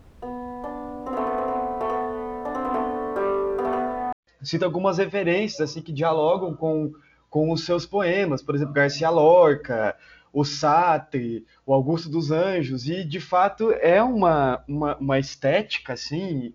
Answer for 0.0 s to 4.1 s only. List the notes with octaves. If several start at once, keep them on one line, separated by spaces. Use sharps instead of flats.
B3
D4
C4
A3 B3
B3
C4
B3
A3
B3
D4
C4
B3
A3
G3
B3
A3
B3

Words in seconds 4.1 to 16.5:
cita algumas referências assim que dialogam com, com os seus poemas, por exemplo, Garcia Lorca, o Sartre, o Augusto dos Anjos, e de fato é uma, uma, uma estética, assim,